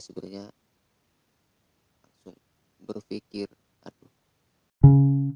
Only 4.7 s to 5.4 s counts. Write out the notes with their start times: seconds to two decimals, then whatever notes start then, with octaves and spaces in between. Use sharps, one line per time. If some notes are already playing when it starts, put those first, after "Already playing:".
4.84 C#3